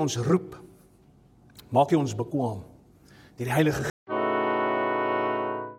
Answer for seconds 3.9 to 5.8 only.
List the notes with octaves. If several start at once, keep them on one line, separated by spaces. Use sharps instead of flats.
A2 C#3 A3 D#4 F#4 B4